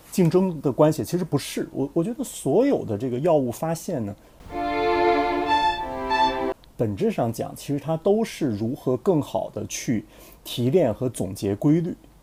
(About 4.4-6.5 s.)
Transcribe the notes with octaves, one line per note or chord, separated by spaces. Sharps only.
D4 F4 A4
A5
C4 E4 G4
A5